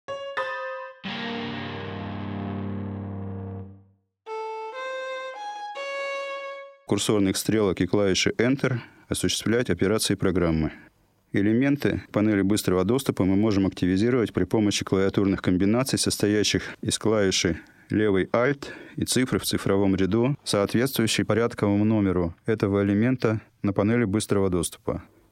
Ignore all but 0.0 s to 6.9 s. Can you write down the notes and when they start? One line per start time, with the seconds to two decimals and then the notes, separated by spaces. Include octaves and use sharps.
0.08 C#5
0.37 C5 B5 D#6 A6
1.05 G2 A#3
4.28 A4
4.75 C5
5.37 G#5
5.76 C#5